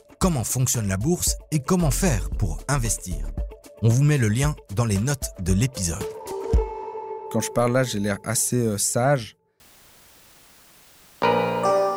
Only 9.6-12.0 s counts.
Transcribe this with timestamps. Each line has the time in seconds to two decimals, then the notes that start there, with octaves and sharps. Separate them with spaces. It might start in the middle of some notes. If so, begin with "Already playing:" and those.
11.22 A#1 A#4 B4
11.63 G4 D5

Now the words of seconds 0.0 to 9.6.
comment fonctionne la bourse et comment faire pour investir. On vous met le lien dans les notes de l'épisode. Quand je parle là, j'ai l'air assez euh, sage,